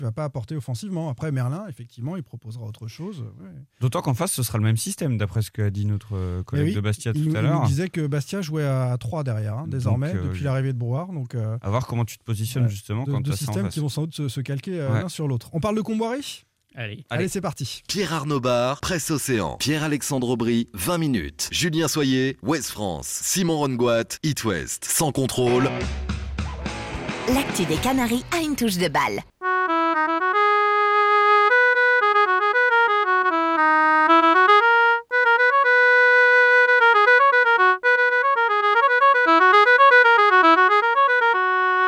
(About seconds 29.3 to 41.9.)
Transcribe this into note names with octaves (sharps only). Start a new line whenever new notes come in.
F#4
E4
D#4
E4
F#4
G#4
B4
B4
G#4
G#4
F#4
G#4
B4
A#4
G#4
F#4
F#4
E4
D#4
E4
E4
F#4
G#4
A#4
B4
A#4
B4
C#5
B4
B4
A#4
G#4
B4
C#5
B4
A#4
F#4
B4
B4
B4
C#5
A#4
G#4
G#4
A#4
C#5
B4
C#5
B4
E4
F#4
G#4
B4
C#5
B4
A#4
G#4
F#4
E4
F#4
G#4
A#4
C#5
B4
A#4
F#4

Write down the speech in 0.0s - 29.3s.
vas pas apporter offensivement. Après, Merlin, effectivement, il proposera autre chose. D'autant qu'en face, ce sera le même système, d'après ce qu'a dit notre euh, collègue de Bastia tout à l'heure. Il disait que Bastia jouait à 3 derrière désormais, euh, depuis l'arrivée de Brouard. Donc, euh, à voir comment tu te positionnes justement de, quand deux systèmes qui vont sans doute se, calquer euh, l'un sur l'autre. On parle de Comboiré? Allez, Allez c'est parti. Pierre Arnaud Bar, Presse Océan. Pierre-Alexandre Aubry, 20 minutes. Julien Soyer, West France. Simon Rongoat, It West. Sans contrôle. L'actu des Canaries a une touche de balle.